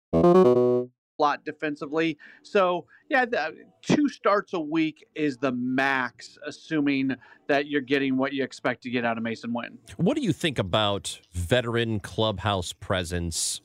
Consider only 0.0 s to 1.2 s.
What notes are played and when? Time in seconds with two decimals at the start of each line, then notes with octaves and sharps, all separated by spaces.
0.13 E2
0.23 F3
0.34 F#3
0.44 B2
0.55 B2